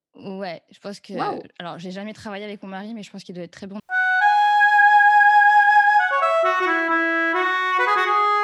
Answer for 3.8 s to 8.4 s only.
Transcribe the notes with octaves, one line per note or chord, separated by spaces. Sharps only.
F#5
G#5
F#5
C#5
E5
F#4
F#4
E4
E4
F#4
B4
G#4
F#4
G#4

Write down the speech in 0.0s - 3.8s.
Ouais, je pense que. Alors, j'ai jamais travaillé avec mon mari, mais je pense qu'il doit être très bon